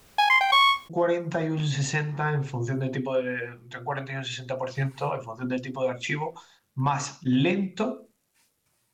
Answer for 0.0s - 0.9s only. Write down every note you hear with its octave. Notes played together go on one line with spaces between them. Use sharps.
G#5
C6
G5
C#6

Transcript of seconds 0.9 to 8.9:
40 y un 60 en función del tipo de, entre un 40 y un 60% en función del tipo de archivo, más lento